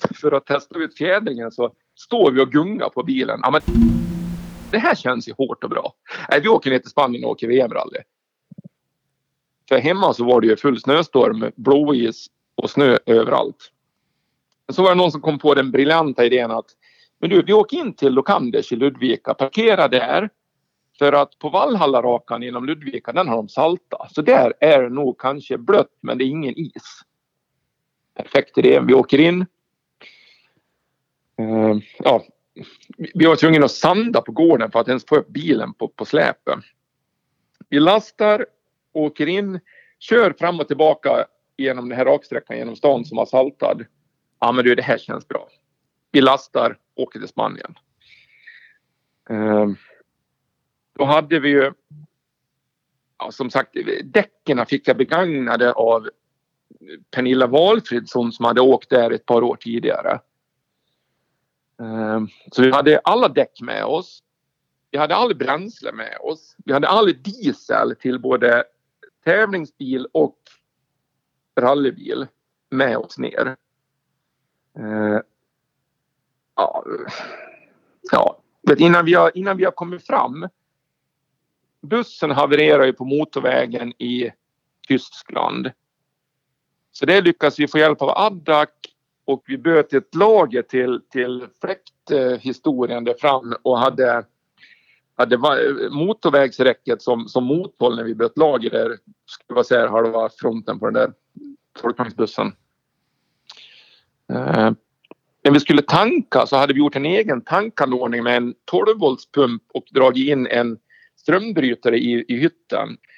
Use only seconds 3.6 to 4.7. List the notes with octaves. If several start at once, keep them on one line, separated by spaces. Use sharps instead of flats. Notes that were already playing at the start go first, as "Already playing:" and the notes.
F4
A#3
E4
F3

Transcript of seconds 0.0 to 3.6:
för att testa ut fjädringen så står vi och gungar på bilen. Ja men